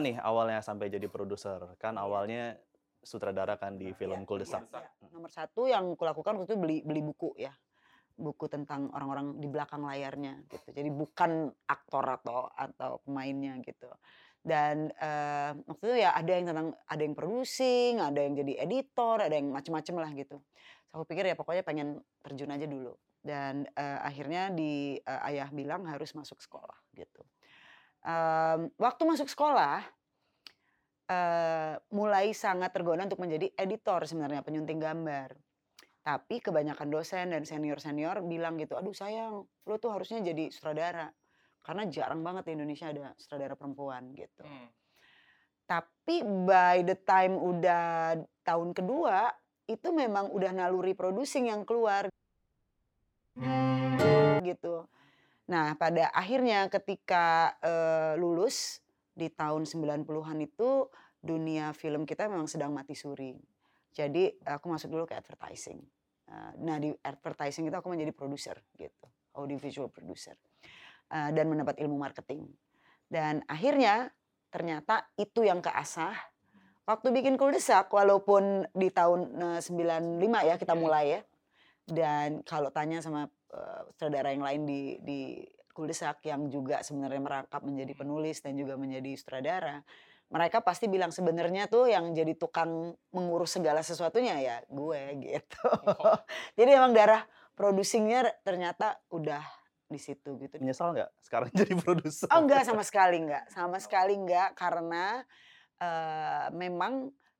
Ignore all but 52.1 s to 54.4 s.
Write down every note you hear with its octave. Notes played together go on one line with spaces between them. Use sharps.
C3 C4
D3 G#3 D4 A4 F5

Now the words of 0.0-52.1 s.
nih awalnya sampai jadi produser? Kan awalnya sutradara kan di film Iya, Kuldesak. Nomor satu yang kulakukan waktu itu beli beli buku ya. Buku tentang orang-orang di belakang layarnya gitu. Jadi bukan aktor atau atau pemainnya gitu. Dan eh, waktu itu ya ada yang tentang ada yang producing, ada yang jadi editor, ada yang macem-macem lah gitu. So, aku pikir ya pokoknya pengen terjun aja dulu. Dan eh, akhirnya di eh, ayah bilang harus masuk sekolah gitu. Em, waktu masuk sekolah eh, mulai sangat tergoda untuk menjadi editor sebenarnya penyunting gambar. Tapi kebanyakan dosen dan senior-senior bilang gitu, aduh sayang, lo tuh harusnya jadi sutradara. Karena jarang banget di Indonesia ada sutradara perempuan gitu. Hmm. Tapi by the time udah tahun kedua, itu memang udah naluri producing yang keluar